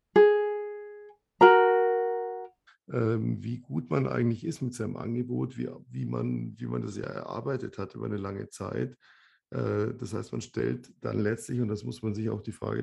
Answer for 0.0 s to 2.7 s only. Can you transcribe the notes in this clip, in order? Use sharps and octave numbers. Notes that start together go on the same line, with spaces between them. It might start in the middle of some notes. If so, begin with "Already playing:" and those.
G#4
F#4 A#4 A#5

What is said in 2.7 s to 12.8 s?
ähm, wie gut man eigentlich ist mit seinem Angebot, wie, wie, man, wie man das ja erarbeitet hat über eine lange Zeit. Äh, das heißt, man stellt dann letztlich, und das muss man sich auch die Frage